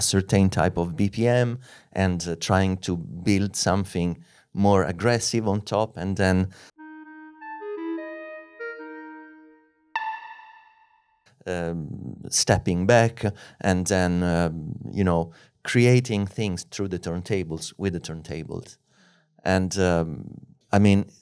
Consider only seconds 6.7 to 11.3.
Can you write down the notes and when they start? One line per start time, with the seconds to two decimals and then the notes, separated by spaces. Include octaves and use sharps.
6.78 D#4
7.05 D#4
7.41 A5
7.61 G#4
7.77 E4
7.98 D#5
8.60 A#4
8.79 D#4
9.96 A5